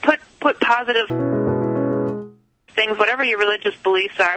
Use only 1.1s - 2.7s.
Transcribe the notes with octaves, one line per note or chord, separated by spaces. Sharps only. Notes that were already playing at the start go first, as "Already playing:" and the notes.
Already playing: B2 E4
C#4
G#3
B2
E4
C#4
G#3